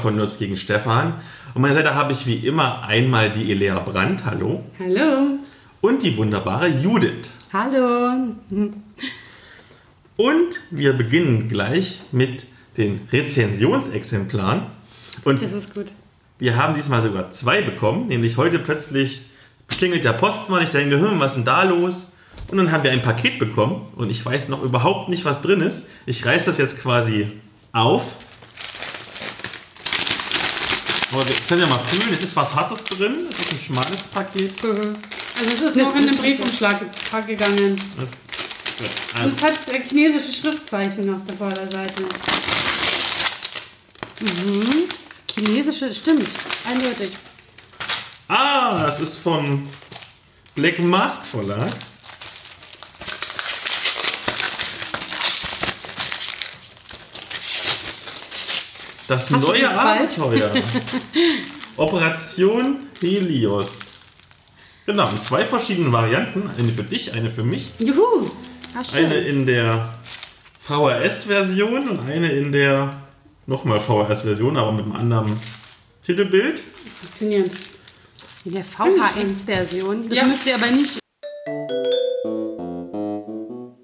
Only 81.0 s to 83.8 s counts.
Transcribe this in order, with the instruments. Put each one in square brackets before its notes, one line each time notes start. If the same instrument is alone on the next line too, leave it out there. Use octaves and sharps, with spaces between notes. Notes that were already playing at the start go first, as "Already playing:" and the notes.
[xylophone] D5
[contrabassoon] D3 [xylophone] E5
[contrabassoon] C3 [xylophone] B4
[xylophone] B4
C5
[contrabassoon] A2
F2
G#2
A2
B2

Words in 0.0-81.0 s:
von Nerds gegen Stefan. Und meiner Seite habe ich wie immer einmal die Elea Brandt, hallo. Hallo. Und die wunderbare Judith. Hallo. Und wir beginnen gleich mit den Rezensionsexemplaren. Und Das ist gut. wir haben diesmal sogar zwei bekommen, nämlich heute plötzlich klingelt der Postmann, ich denke, hm, was ist denn da los? Und dann haben wir ein Paket bekommen und ich weiß noch überhaupt nicht, was drin ist. Ich reiße das jetzt quasi auf. Aber wir können ja mal fühlen, es ist was Hartes drin, es ist ein schmales Paket. Also es ist noch in den Briefumschlag gegangen. Das, Und es hat äh, chinesische Schriftzeichen auf der Vorderseite. Mhm. Chinesische, stimmt, eindeutig. Ah, das ist vom Black Mask Verlag. Das Hast neue? Abenteuer. Operation Helios. Genau, in zwei verschiedenen Varianten. Eine für dich, eine für mich. Juhu! Ah, schön. Eine in der VHS-Version und eine in der nochmal VHS-Version, aber mit einem anderen Titelbild. Faszinierend. In der VHS-Version. Das Ja. müsst ihr aber nicht